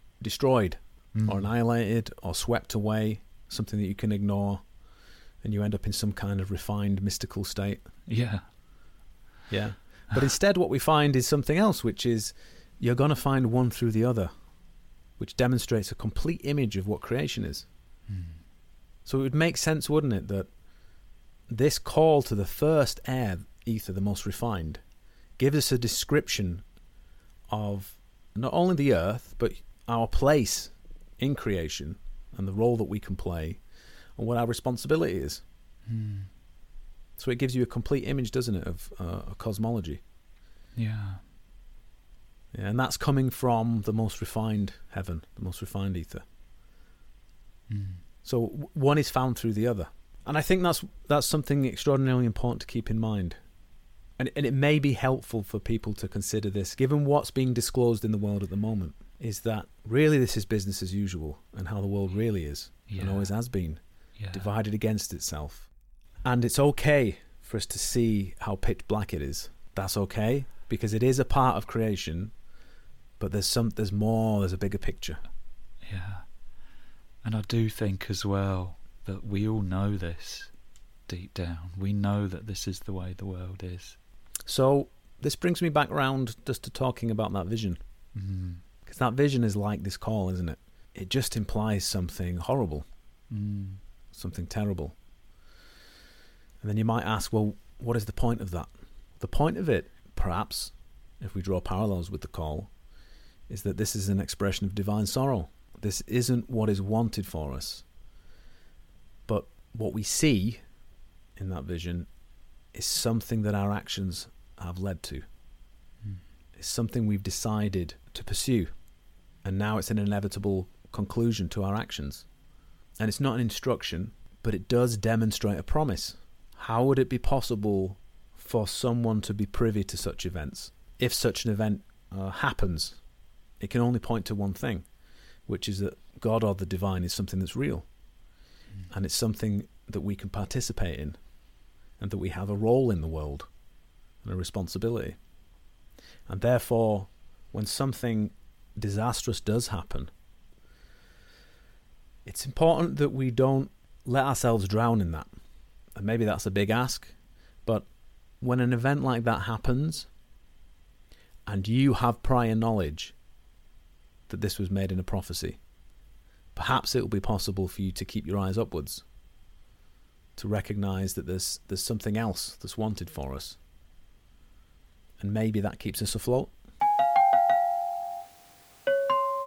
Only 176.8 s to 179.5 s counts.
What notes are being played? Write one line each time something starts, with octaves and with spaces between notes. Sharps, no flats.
G#5
F5
G5
F5
F5
C#5
C6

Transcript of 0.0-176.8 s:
destroyed Mm. or annihilated or swept away, something that you can ignore, and you end up in some kind of refined mystical state. Yeah. Yeah. But instead, what we find is something else, which is you're going to find one through the other, which demonstrates a complete image of what creation is. Mm. So it would make sense, wouldn't it, that this call to the first air ether, the most refined, gives us a description of not only the earth, but our place in creation and the role that we can play and what our responsibility is. Mm. So it gives you a complete image, doesn't it, of uh, a cosmology. Yeah. Yeah, and that's coming from the most refined heaven, the most refined ether. Mm. So w- one is found through the other, and I think that's that's something extraordinarily important to keep in mind. And and it may be helpful for people to consider this, given what's being disclosed in the world at the moment, is that really this is business as usual, and how the world really is, Yeah. and always has been, Yeah. divided against itself. And it's okay for us to see how pitch black it is. That's okay because it is a part of creation, but there's some there's more, there's a bigger picture. Yeah. And I do think as well that we all know this deep down. We know that this is the way the world is. So this brings me back round just to talking about that vision. Mm. Because that vision is like this call, isn't it? It just implies something horrible, Mm. Something terrible. And then you might ask, well, what is the point of that? The point of it, perhaps, if we draw parallels with the call, is that this is an expression of divine sorrow. This isn't what is wanted for us. But what we see in that vision is something that our actions have led to. Mm. It's something we've decided to pursue. And now it's an inevitable conclusion to our actions. And it's not an instruction, but it does demonstrate a promise. How would it be possible for someone to be privy to such events? If such an event uh, happens, it can only point to one thing, which is that God or the divine is something that's real. Mm. And it's something that we can participate in, and that we have a role in the world and a responsibility. And therefore, when something disastrous does happen, it's important that we don't let ourselves drown in that. And maybe that's a big ask, but when an event like that happens and you have prior knowledge that this was made in a prophecy, perhaps it will be possible for you to keep your eyes upwards, to recognize that there's there's something else that's wanted for us. And maybe that keeps us afloat.